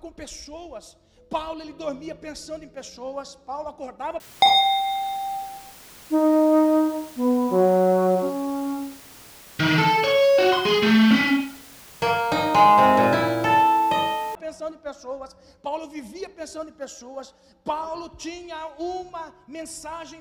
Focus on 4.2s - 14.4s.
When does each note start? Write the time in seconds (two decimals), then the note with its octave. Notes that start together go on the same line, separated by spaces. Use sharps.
4.42 G5
6.11 D#4
7.16 B3
7.50 F#3
8.21 C#4
9.60 D#3
9.78 A4
10.04 C#5
10.38 F#4
10.53 C6
10.65 G#4
10.83 A3
11.11 C#4
12.02 A#3
12.32 D#4
12.54 G#3
12.78 C3
12.97 A#2
13.13 E4
13.44 A4
13.91 D#5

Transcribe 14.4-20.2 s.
pensando em pessoas, Paulo vivia pensando em pessoas. Paulo tinha uma mensagem